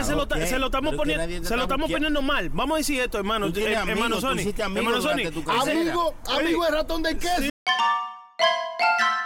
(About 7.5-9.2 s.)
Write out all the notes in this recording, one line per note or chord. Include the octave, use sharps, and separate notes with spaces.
F#5 C6 A6
A#5 D6
E5 F5 B5 C6 G#6
F5 F#5 A5 F6
C6 E6 G6 A6 B6